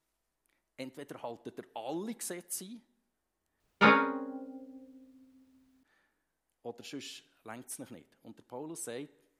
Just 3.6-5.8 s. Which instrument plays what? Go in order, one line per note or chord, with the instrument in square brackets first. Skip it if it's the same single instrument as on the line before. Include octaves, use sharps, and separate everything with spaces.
[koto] C4 C#4 G#4 A#4 B4 D5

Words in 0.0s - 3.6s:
Entweder haltet ihr alle Gesetze ein,